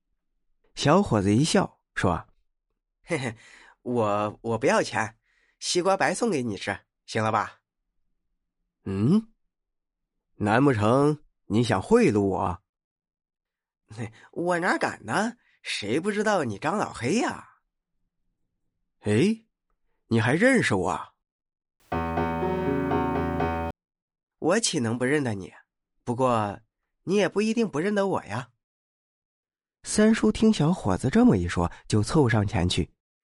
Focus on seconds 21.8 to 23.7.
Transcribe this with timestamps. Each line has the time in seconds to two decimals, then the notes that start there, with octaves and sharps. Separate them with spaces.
21.92 E2
22.17 E2
22.42 F#3
22.66 C#3
22.91 E2
23.15 E2
23.40 E2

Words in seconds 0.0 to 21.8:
小伙子一笑说：“嘿嘿，我我不要钱，西瓜白送给你吃，行了吧？”嗯，难不成你想贿赂我？我哪敢呢？谁不知道你张老黑呀？哎，你还认识我？